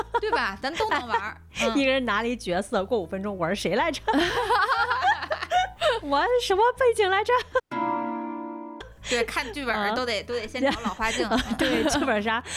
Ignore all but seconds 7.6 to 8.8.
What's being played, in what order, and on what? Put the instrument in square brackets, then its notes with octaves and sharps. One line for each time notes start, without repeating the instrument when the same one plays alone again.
[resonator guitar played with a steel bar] A#3 D4 E4 F4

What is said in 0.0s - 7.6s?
对吧？咱都能玩儿。嗯一个人拿了一角色，过五分钟我是谁来着？我什么背景来着？